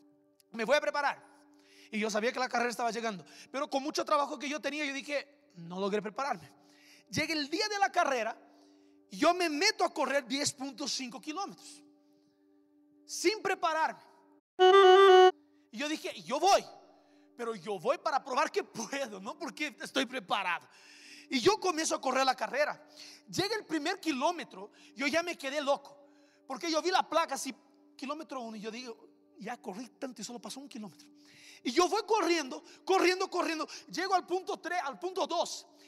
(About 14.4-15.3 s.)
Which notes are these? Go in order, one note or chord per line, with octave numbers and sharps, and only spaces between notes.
F#4
G4
F#4
G4
F#4